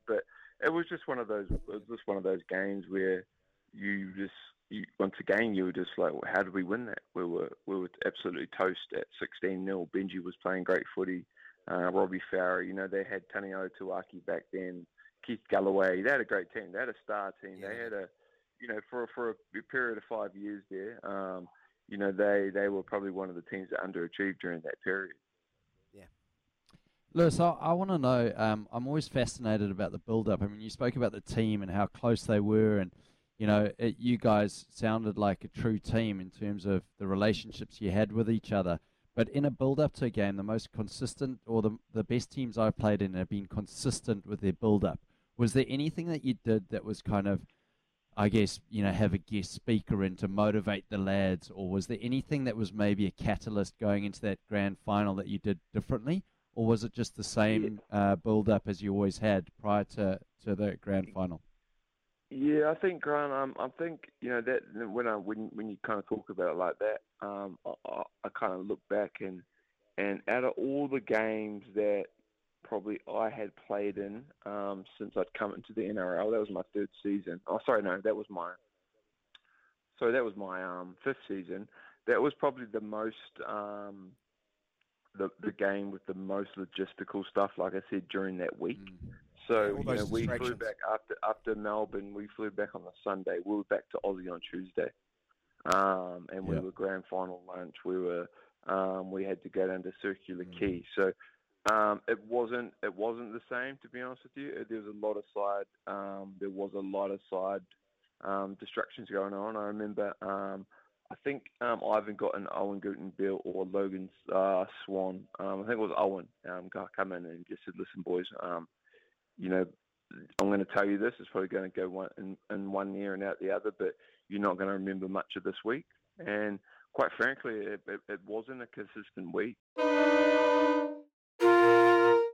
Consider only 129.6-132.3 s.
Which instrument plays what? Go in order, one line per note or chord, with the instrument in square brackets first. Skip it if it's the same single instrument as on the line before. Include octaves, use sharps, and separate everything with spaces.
[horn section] D4 D#4 B4
[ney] F4 [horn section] A#4